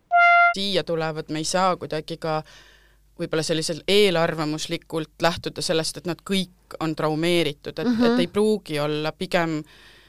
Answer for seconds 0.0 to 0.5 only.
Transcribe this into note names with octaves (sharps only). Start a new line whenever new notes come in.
F5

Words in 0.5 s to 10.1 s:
siia tulevad, me ei saa kuidagi ka võib-olla sellisel eelarvamuslikult lähtuda sellest, et nad kõik on traumeeritud, et mm, -hmm. et mhm. ei pruugi olla, pigem